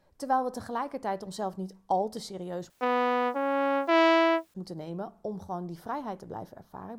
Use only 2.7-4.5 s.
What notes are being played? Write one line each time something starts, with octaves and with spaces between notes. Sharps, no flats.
B3
C#4
E4